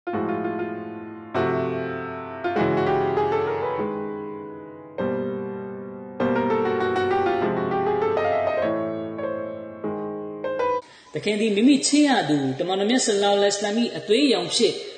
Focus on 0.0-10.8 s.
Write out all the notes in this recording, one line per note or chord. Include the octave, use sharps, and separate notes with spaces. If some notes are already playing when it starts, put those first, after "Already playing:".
F4
A2 F3 G#3 F#4
F4
F4
F4
C3 F3 A3 F#4
F4
C#3 E3 G#3 F#4
F#4
G4
G#4
A4
A#4
B4
D#3 G#3
B2 G3 A#3 C5
B2 G3 A#3 C5
A#4
A4
F#4
F#4
F#4
G4
F4
C3 F3 G#3
F#4
G4
G#4
A4
D#5
F5
E5
D#5
C5
A2 E3 A3 C#5
C#5
C5
D#3 G#3
C5
B4